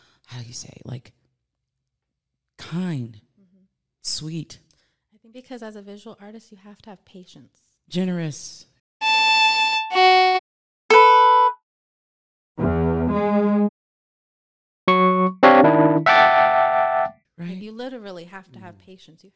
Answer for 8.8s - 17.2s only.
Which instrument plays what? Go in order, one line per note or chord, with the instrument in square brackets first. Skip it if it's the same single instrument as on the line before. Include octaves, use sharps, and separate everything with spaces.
[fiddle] A5
F#4
[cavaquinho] A4 B4
[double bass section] E2
G#3
[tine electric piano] F#3 C#6
C4 D4 G4 C#5 F5
D#3 D4 E4
E5 F#5 G5 A5 D6 A6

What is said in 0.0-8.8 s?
how do you say, like kind, mm-hmm. sweet, I think because as a visual artist, you have to have patience. generous,